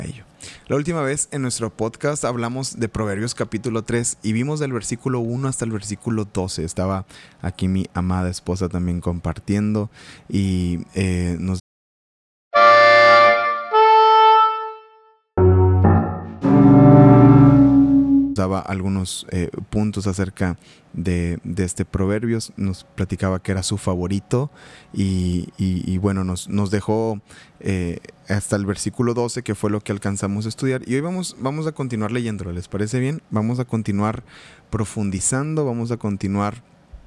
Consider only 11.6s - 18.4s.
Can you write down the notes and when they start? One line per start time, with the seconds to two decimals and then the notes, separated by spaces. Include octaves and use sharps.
12.56 D5 F5
13.74 A4
15.37 F#2 F#3
15.84 A1
16.42 B1 D3 G3 C#4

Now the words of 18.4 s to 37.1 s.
daba algunos eh, puntos acerca de, este Proverbios. Nos platicaba que era su favorito y, bueno, nos, dejó eh, hasta el versículo 12 que fue lo que alcanzamos a estudiar. Y hoy vamos, vamos a continuar leyéndolo. ¿Les parece bien? Vamos a continuar profundizando, vamos a continuar